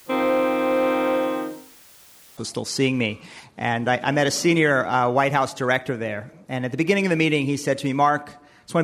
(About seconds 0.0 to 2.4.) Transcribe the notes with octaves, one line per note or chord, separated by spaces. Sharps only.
D#3 F3 C4